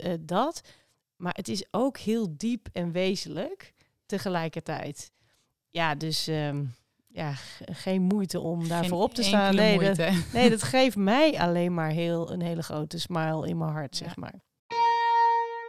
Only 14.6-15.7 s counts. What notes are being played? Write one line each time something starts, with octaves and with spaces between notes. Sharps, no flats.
A#4 A#5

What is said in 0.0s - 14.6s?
dat. Maar het is ook heel diep en wezenlijk tegelijkertijd ja, dus um, ja, geen moeite om daarvoor op te staan. Nee dat, nee, dat geeft mij alleen maar heel een hele grote smile in mijn hart, ja. zeg maar.